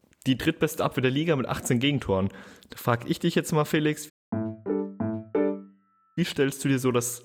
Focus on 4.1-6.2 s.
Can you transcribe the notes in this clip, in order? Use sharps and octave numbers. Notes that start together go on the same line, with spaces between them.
A2
G3 D4 A4
A2
G3 D4 A4